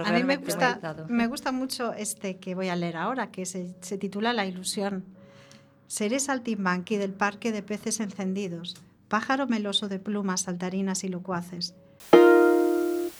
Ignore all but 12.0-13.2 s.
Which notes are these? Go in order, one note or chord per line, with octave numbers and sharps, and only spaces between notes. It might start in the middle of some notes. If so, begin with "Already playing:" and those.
D#4 F4 A#4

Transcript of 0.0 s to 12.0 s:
A mí me gusta, me gusta mucho este que voy a leer ahora, que se, se titula La ilusión. Seré saltimbanqui del parque de peces encendidos, pájaro meloso de plumas saltarinas y locuaces.